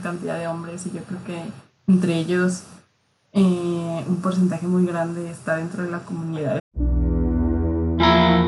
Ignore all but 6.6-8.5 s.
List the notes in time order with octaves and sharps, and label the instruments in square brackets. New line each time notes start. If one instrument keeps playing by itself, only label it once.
[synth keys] B1 D4 [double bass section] E2
[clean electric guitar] F3 A#3 A#5 [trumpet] E4 [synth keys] G#5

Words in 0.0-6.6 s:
cantidad de hombres y yo creo que entre ellos eh, un porcentaje muy grande está dentro de la comunidad